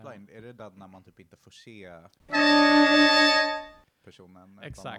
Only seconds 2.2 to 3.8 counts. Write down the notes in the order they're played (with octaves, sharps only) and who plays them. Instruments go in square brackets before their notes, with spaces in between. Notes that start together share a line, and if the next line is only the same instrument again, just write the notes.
[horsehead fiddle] D4 [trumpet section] C#5 D#5 A5